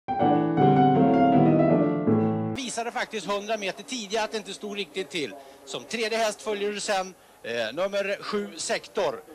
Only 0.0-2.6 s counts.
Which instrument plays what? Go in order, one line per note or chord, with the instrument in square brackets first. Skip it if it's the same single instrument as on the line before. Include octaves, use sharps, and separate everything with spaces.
[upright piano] G5
E3 A3 D4 F#5
D3 G3 C4 F#5
F#5
F#3 A3 C4 E4 F5
F5
D#3 G3 B3 E4 E5
D#5
E5
F3 A3 D4
A2 E3 A3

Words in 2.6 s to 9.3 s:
visade faktiskt 100 meter tidigare att det inte stod riktigt till. Som tredje häst följer du sen eh, nummer sju, Sektor.